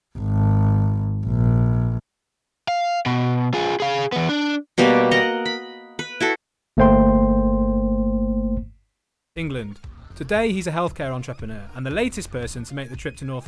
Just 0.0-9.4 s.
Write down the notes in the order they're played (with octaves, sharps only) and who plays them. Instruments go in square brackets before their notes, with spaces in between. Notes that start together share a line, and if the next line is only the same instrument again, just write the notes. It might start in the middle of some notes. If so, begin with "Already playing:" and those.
[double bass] G#1
A#1
[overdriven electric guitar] F5
B2
F4 G#4
G#4 F5
E3 B3
D4
[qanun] B2 G3 A#3 G4
A#4 D#5 F#5 A#5
B5
B4
E4 F#4 A4
[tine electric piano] G1 A3 A#3 C5 G5 C6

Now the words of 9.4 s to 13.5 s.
England. Today, he's a healthcare entrepreneur and the latest person to make the trip to North